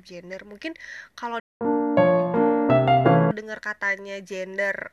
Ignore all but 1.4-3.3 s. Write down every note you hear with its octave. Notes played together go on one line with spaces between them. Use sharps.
A#3 D4
F3 C#5
A#3 D4
C3 E5
F5
E3 A3 C#4 F5